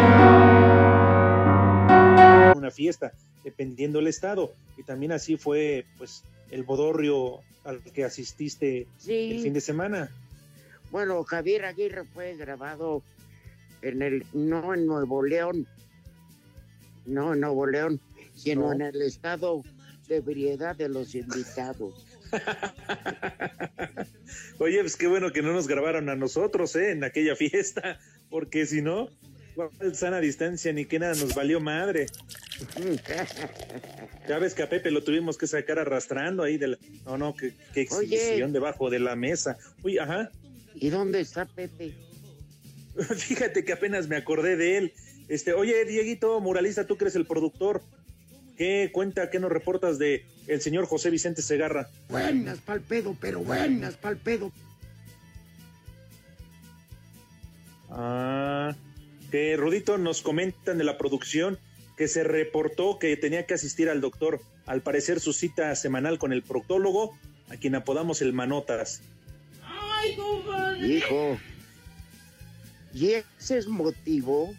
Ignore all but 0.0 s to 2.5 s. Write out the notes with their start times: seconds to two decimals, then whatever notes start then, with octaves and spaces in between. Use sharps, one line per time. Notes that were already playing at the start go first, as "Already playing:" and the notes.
Already playing: G2 F#3 A#3 B3
0.18 G2 F#4
0.61 F#3
1.03 F#3
1.46 G2
1.89 G2 F#4
2.17 F#4
2.30 F#3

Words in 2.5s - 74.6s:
una fiesta, dependiendo del estado. Y también así fue, pues, el bodorrio al que asististe el fin de semana. Bueno, Javier Aguirre fue grabado en el, no en Nuevo León, no en Nuevo León, sino en el estado de ebriedad de los invitados. Oye, pues qué bueno que no nos grabaron a nosotros, ¿eh? En aquella fiesta, porque si no, sana distancia ni que nada nos valió madre. ya ves que a Pepe lo tuvimos que sacar arrastrando ahí de la... No, no, que, exhibición debajo de la mesa. Uy, ajá. ¿Y dónde está Pepe? Fíjate que apenas me acordé de él. Este, oye, Dieguito, muralista, tú que eres el productor. ¿Qué cuenta, qué nos reportas de el señor José Vicente Segarra? Buenas pal pedo, pero buenas pal pedo. Ah, que Rudito nos comentan de la producción que se reportó que tenía que asistir al doctor, al parecer su cita semanal con el proctólogo, a quien apodamos el Manotas. ¡Ay, Hijo, ¿y ese es motivo?